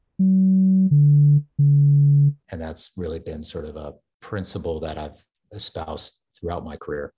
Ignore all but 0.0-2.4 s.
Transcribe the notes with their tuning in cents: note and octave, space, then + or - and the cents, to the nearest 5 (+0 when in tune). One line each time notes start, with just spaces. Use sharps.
F#3 +40
D3 -15
D3 -45